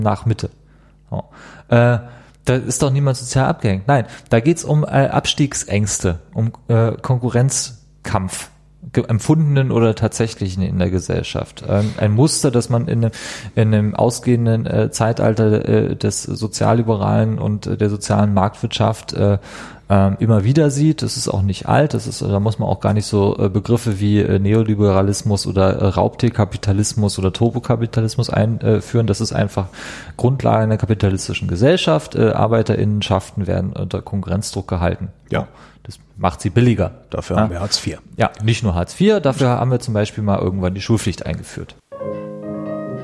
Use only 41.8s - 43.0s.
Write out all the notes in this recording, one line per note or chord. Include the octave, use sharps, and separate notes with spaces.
C#5
G#2 D#3 G#3 C5
G#2 D#3 G#3 D#5
C#5
D#5
C3 F#3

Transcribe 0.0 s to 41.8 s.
nach Mitte. So. Äh, da ist doch niemand sozial abgehängt. Nein, da geht's um äh, Abstiegsängste, um äh, Konkurrenzkampf empfundenen oder tatsächlichen in der Gesellschaft. Ähm, ein Muster, das man in einem, in einem ausgehenden äh, Zeitalter äh, des sozialliberalen und der sozialen Marktwirtschaft ähm, immer wieder sieht. Das ist auch nicht alt. Das ist, da muss man auch gar nicht so äh, Begriffe wie äh, Neoliberalismus oder äh, Raubtierkapitalismus oder Turbokapitalismus einführen. Das ist einfach Grundlage einer kapitalistischen Gesellschaft. Äh, ArbeiterInnenschaften werden unter Konkurrenzdruck gehalten. Ja. Das macht sie billiger. Dafür Ja. haben wir Hartz IV. Ja, nicht nur Hartz IV, dafür haben wir zum Beispiel mal irgendwann die Schulpflicht eingeführt.